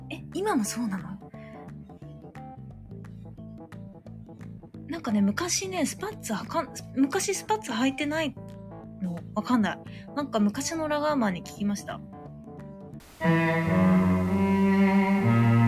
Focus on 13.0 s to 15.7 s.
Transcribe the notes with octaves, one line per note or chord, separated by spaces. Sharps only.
E3
F#2
G3
A#2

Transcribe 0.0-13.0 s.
え、今もそうなの？なんかね、昔ね、スパッツ履かん、昔スパッツ履いてないのわかんない。なんか昔のラガーマンに聞きました。